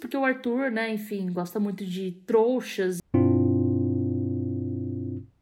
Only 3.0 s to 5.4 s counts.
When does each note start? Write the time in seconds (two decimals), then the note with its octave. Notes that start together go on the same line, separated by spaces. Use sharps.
3.14 G2 B2 C4 D4 E4 F4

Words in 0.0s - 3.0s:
porque o Arthur, né, enfim, gosta muito de trouxas